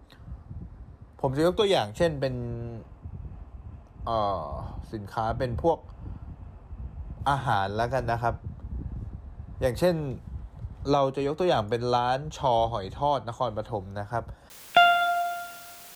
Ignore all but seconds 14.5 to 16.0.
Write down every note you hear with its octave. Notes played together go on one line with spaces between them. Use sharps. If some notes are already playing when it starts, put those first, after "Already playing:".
F5